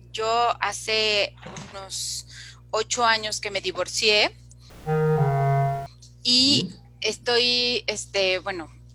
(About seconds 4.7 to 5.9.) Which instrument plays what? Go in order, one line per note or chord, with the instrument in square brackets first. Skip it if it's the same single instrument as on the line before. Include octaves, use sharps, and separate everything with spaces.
[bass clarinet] D#3
C#3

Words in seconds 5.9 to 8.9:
y estoy, este, bueno,